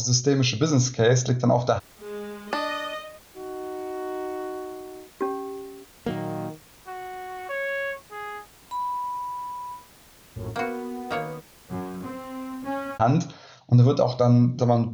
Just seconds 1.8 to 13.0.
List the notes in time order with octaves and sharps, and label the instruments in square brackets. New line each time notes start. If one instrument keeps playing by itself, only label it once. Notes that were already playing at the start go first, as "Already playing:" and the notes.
[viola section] G#3
[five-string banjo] D4 [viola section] D#5
[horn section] D#4 F#4
[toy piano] C#4 G4
[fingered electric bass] A#2 F#3 A#3 [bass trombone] D#3
[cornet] F#4
C#5
G#4
[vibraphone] B5
[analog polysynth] A#1 F#2 A2
[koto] A#3 F#4 [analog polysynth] B3
[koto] D#3 A#3 C#5
[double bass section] F#2
C4
C#4